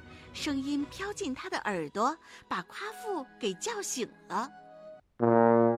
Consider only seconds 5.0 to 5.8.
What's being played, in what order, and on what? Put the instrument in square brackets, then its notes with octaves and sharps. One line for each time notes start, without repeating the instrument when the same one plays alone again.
[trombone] A#2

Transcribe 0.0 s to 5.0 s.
声音飘进他的耳朵，把夸父给叫醒了。